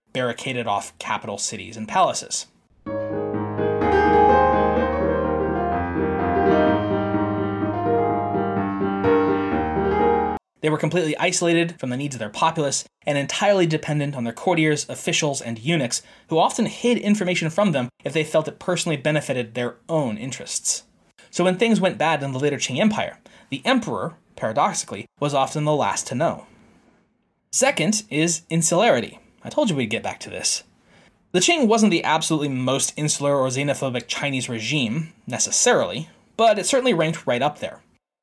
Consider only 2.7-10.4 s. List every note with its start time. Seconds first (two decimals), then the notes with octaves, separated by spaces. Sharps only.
2.86 G#2 C#5
3.10 D#3 G#3
3.34 G#2
3.58 D#3 G#3
3.81 D#2 G#4
3.92 G4
3.97 G#4
4.05 D#3 G#3
4.13 G#4
4.29 D#2 C5
4.53 D#3 G#3
4.76 D#2 C5
4.92 C#5
5.00 D#3 G3
5.08 C5
5.24 D#2 A#4
5.40 G4
5.48 D#3 G3
5.56 F4
5.72 F2
5.95 D#3 G3
6.19 F2 F4
6.35 G4
6.43 D#3 G3
6.51 D#4
6.67 G#2
6.91 G3
7.14 G#2
7.38 G3
7.61 G#2 D#4
7.74 F4
7.85 D#3 G3 A#4
7.98 G#4
8.09 G#2
8.33 D#3 G3
8.56 G2
8.81 G3
9.04 G2 A#4
9.28 G3
9.51 D#2
9.76 D#3 G3
9.84 G4
9.91 G#4
9.99 D#2 A#4